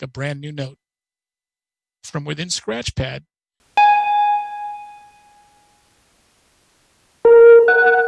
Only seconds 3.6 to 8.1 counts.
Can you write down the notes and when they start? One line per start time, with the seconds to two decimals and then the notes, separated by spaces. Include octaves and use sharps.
3.77 G#5
7.25 A#4
7.68 F#5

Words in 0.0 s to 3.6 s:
a brand new note from within Scratchpad.